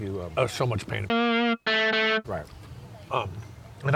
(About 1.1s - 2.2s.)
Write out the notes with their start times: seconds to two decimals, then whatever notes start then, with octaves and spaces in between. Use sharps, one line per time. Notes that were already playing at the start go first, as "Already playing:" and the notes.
Already playing: A#3
1.67 A3
1.93 A3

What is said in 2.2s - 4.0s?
right. And